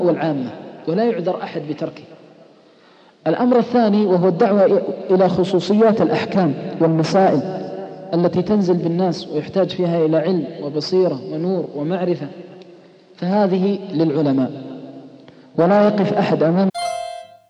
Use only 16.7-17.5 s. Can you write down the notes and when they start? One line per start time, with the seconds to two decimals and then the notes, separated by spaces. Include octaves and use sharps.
16.75 F5
16.78 C6
16.81 C5
16.85 E5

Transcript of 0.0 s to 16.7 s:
والعامة ولا يعذر أحد بتركه. الأمر الثاني وهو الدعوة إلى خصوصيات الأحكام والمسائل. التي تنزل بالناس ويحتاج فيها إلى علم وبصيرة ونور ومعرفة فهذه للعلماء. ولا يقف أحد أمام